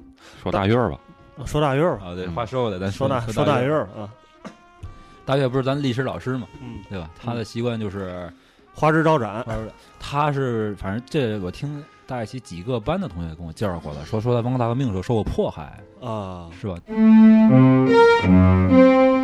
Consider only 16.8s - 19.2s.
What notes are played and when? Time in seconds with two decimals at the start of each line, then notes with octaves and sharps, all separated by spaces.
16.91 A3
17.52 C3
17.92 A#4
18.27 F#2
18.73 C4